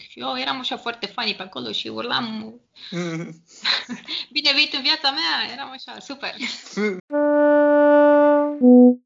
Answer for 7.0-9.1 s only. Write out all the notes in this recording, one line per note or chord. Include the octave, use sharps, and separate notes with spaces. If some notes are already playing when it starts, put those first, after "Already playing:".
D4
B3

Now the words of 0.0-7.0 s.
Și eu eram așa foarte funny pe acolo și urlam bine venit în viața mea, eram așa, super.